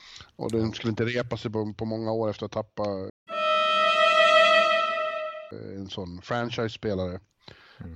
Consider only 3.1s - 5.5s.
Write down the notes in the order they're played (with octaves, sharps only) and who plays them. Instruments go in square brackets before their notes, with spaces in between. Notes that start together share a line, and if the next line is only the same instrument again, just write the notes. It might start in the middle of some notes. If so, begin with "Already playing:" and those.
[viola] D#5 E5